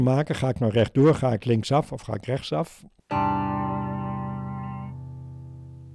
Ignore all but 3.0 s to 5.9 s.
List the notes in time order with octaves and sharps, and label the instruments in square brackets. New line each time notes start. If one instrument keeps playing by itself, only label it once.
[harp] E2 G#2 C3 [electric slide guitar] G3 [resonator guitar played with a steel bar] D4 [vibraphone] G5 A#5 C6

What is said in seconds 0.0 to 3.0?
maken. Ga ik nou rechtdoor, ga ik linksaf of ga ik rechtsaf?